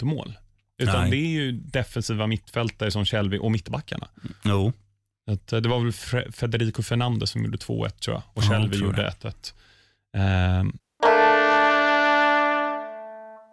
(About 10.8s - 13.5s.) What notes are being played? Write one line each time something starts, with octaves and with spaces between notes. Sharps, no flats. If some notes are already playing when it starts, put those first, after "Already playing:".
A3 A#3 D4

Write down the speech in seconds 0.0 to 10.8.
mål. Utan Nej. det är ju defensiva mittfältare som Shelby och mittbackarna. Jo. Att, eh, det var väl Federico Fernandez som gjorde 2-1 tror jag och Ja, Shelby tror gjorde 1-1. Ehm,